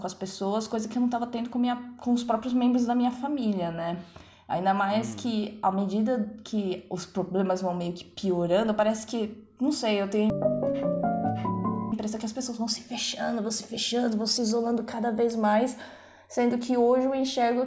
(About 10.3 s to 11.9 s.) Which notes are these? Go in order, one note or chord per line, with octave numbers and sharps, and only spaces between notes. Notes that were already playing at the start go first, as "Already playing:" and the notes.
Already playing: D3 G3 D5
B3 D#5
C#4 C#5
F3 D5
A3 F5
A2 F#5
F#3 B5
A3 C6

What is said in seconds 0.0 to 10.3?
com as pessoas, coisa que eu não estava tendo com, minha, com os próprios membros da minha família, né? Ainda mais hum. que à medida que os problemas vão meio que piorando, parece que, não sei, eu tenho a